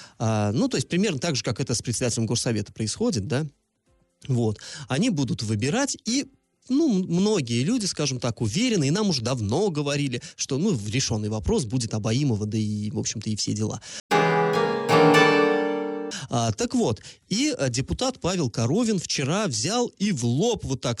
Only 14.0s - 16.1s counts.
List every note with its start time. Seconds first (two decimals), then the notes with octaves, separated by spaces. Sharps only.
14.11 C#3 E3 G#3 B3 G4
14.53 A#3 G#5
14.89 D#3 E3 F#3 G#3 A#3 D4
15.14 G3 A#3 A4 D5 F#5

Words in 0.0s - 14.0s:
А, ну, то есть примерно так же, как это с председателем горсовета происходит, да? Вот. Они будут выбирать и ну, многие люди, скажем так, уверены, и нам уже давно говорили, что, ну, решенный вопрос будет Абаимова, да и, в общем-то, и все дела.